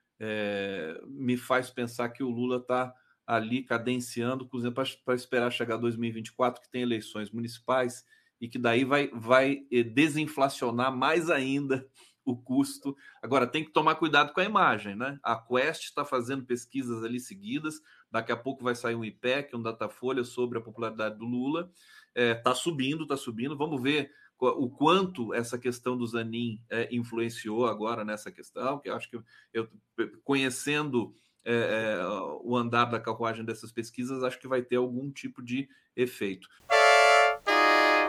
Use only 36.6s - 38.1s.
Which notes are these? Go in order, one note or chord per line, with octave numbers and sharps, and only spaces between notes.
A4 C#5 D5 E5 F5
D#4 F4 F#4 G#4 D5 D#5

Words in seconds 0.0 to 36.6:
é, me faz pensar que o Lula está ali cadenciando, para esperar chegar 2024, que tem eleições municipais, e que daí vai, vai eh, desinflacionar mais ainda o custo. Agora, tem que tomar cuidado com a imagem, né? A Quest está fazendo pesquisas ali seguidas, daqui a pouco vai sair um IPEC, um Datafolha sobre a popularidade do Lula. Está é, tá subindo, está subindo. Vamos ver o quanto essa questão do Zanin é, influenciou agora nessa questão, que eu acho que eu, conhecendo é, é, o andar da carruagem dessas pesquisas, acho que vai ter algum tipo de efeito.